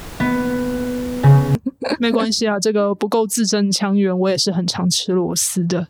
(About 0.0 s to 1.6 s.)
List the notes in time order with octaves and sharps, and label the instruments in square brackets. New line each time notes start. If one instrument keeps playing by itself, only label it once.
[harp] B3
C#3